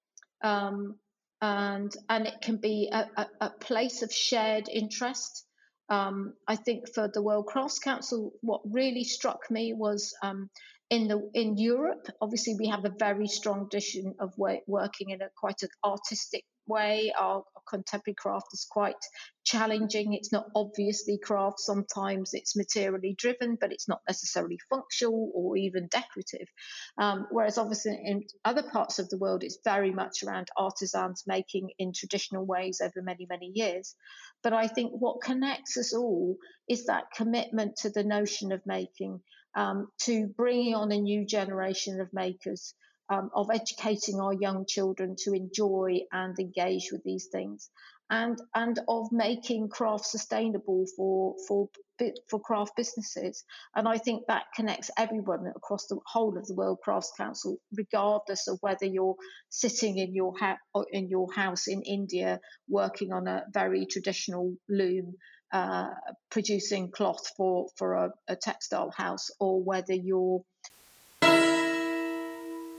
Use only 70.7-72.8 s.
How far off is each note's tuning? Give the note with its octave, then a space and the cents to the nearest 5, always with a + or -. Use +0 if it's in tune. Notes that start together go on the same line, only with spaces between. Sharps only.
E4 +0 A#4 +0 E5 +0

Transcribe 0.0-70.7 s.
Um, and and it can be a, a, a place of shared interest. Um, I think for the World Crafts Council, what really struck me was um, in the in Europe. Obviously, we have a very strong tradition of working in a quite an artistic way. Our, contemporary craft is quite challenging. It's not obviously craft. Sometimes it's materially driven, but it's not necessarily functional or even decorative. Um, whereas obviously in other parts of the world, it's very much around artisans making in traditional ways over many, many years. But I think what connects us all is that commitment to the notion of making, um, to bringing on a new generation of makers um, of educating our young children to enjoy and engage with these things, and and of making craft sustainable for for for craft businesses. And I think that connects everyone across the whole of the World Crafts Council, regardless of whether you're sitting in your ha- in your house in India working on a very traditional loom. Uh, producing cloth for for a, a textile house, or whether you're